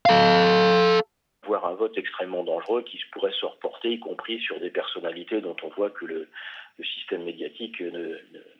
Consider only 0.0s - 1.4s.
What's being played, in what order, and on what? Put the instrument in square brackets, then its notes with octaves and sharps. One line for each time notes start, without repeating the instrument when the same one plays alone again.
[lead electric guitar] A4 F5